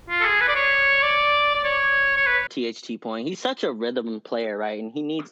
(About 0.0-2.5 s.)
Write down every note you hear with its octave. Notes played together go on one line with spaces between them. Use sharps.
F4
A4
G#4
B4
D5
C#5
D5
D5
C#5
C#5
B4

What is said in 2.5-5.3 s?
THT point, he's such a rhythm player, right? And he needs